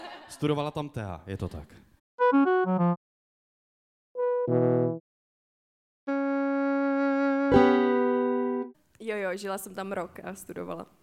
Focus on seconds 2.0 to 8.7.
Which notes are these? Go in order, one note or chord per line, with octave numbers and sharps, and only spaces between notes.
B4
C#4
F#4
F#3
F3
B4
B2 E3
C#4
B3 G4 B4